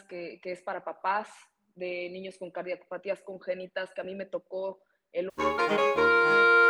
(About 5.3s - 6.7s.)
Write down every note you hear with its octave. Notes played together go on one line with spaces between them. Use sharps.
D#2 G#4 C#5
F4 A#4
D#3 G#3
G#4 C#5
D#2 F4 A#4
D#3 G#3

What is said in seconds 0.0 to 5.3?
que, que, es para papás de niños con cardiopatías congénitas, que a mí me tocó el